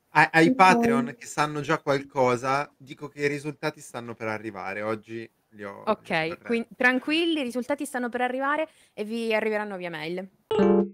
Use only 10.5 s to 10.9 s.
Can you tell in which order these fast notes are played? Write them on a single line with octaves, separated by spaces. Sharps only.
A4 G#4 G3 F4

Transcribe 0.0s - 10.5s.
Ai. Patreon che sanno già qualcosa, dico che i risultati stanno per arrivare. Oggi li ho. li ho Ok, quindi tranquilli, i risultati stanno per arrivare e vi arriveranno via mail,